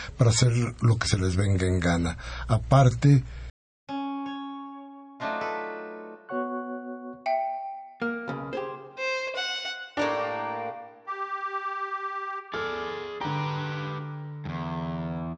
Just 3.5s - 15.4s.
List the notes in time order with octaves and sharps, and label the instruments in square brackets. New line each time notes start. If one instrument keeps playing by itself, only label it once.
[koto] C#4
C#5
F#3 A3 D4 D#4 F4
A4 B4
[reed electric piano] B3 F#4 C#5 F#5 C#6 F#6
[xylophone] E5 G5 C#7
[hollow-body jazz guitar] A#3 [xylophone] F6
[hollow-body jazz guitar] B1 C#3
G4 G#4 C5
[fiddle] C5
F#5
[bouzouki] A2 A#3 G4 [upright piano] D4
[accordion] G4
[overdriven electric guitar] G#4 D5 [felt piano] A4 F6
[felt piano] D3 A#5 [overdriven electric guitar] G4 B4
[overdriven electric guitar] E2 G2